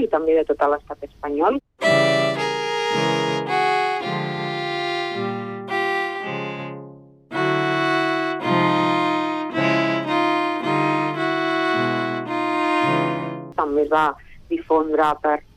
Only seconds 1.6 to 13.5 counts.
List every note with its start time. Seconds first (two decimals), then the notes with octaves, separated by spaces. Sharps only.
1.82 C#3 E3 G3 D5 E5
2.37 G#4 A#4
2.93 C#3 E3 G#3
3.48 F#4 G#4
4.03 D3 F3 G#3 F4 G4
5.12 A#2 G3
5.68 F4 G4
6.22 C#3 F3 G#3
7.32 D3 F#3 E4 F#4
8.42 C3 F3 G#3 D#4 F4
9.53 C#3 F3 G#3 E4
10.07 D#4 F4
10.62 D3 G3 D#4 F4
11.18 E4 F#4
11.72 B2 G#3
12.27 D#4 F4
12.82 C#3 E3 G#3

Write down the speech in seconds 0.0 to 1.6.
i també de tot l'estat espanyol.